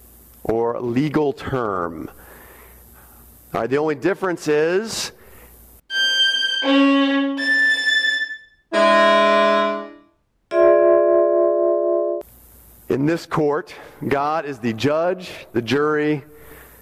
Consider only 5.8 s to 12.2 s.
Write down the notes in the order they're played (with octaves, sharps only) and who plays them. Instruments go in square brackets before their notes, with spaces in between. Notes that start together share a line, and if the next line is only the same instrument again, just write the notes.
[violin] G6
C#4
A6
[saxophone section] G#3 D4 E4
[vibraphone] F4 G#4 D5 E5 C6